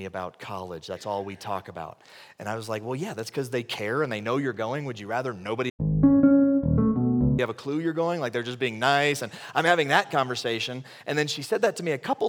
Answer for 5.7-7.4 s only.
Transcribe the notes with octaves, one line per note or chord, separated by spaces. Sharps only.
G#1
C#4
C#4
D#1
A3
B2
C#2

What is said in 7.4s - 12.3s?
have a clue you're going? Like they're just being nice. And I'm having that conversation. And then she said that to me a couple